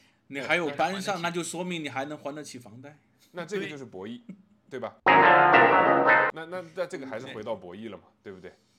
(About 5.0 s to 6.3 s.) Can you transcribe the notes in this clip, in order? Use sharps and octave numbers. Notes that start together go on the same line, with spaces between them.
G#1 F#2 E4 G#4 A#5
D3 F3
C2 G2 A#2 D4 E5 A#5
A1 F#3
C#2 D#5
C4 D#4 A4 B4 C5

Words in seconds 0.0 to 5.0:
你还有班上，那就说明你还能还得起房贷。那这个就是博弈，对吧？